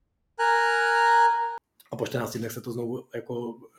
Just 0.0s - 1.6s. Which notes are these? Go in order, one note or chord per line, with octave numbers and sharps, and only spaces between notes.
A#4 G#5 A#5 F#6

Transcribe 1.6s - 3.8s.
a po 14 dnech se to znovu jako